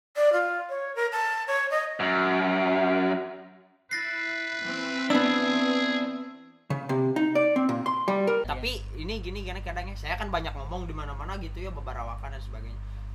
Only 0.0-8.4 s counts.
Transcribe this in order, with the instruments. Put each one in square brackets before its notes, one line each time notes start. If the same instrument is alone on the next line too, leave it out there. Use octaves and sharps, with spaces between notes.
[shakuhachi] D5
F4
C#5
A#4
A5
C#5
D#5
[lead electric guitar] F#2
[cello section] E4 [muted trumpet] B4 [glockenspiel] A6 A#6 C7
[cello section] E3 C4
[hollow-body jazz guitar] B3 D4 [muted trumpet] G#4 [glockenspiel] E6
[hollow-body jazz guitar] C#3
C3
D#4
D5
C4
A#2
C6
G3
A#4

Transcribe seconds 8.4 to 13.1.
tapi ini gini gini kadangnya saya kan banyak ngomong di mana-mana gitu ya bebarawakan dan sebagainya.